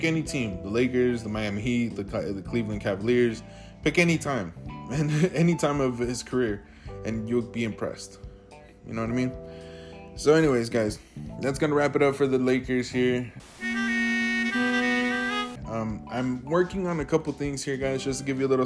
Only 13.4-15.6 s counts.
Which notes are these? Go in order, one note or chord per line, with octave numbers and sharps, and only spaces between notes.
A#3 F#4
G4
F#4
F#4
B3 G4
G4
F#4
F#4
G4
G#4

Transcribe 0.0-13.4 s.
any team: the Lakers, the Miami Heat, the the Cleveland Cavaliers. Pick any time and any time of his career, and you'll be impressed. You know what I mean? So, anyways, guys, that's gonna wrap it up for the Lakers here.